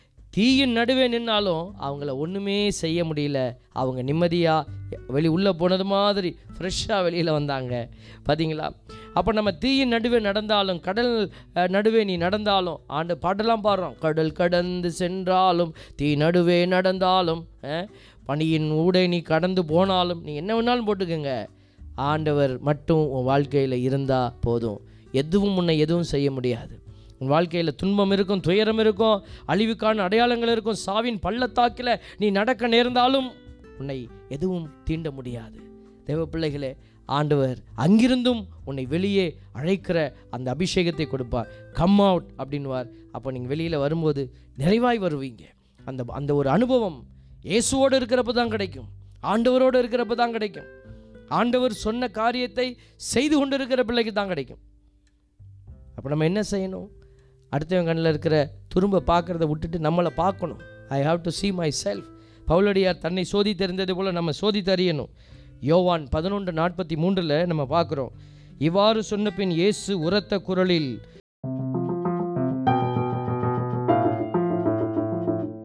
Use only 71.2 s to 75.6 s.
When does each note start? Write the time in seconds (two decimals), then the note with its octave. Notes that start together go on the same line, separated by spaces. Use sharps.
71.43 C3
71.59 C3
71.74 F3
71.89 F3
72.05 F3
72.20 F3
72.36 C3
72.51 C3
72.67 B2 G5
72.82 B2
72.96 B2
73.13 B2
73.28 B2
73.43 B2
73.57 B2
73.73 B2
73.88 A2 F5
74.05 A2
74.20 A2
74.34 F3
74.50 A2
74.66 A2
74.81 A2
74.96 A2
75.12 F3
75.27 A2
75.42 A2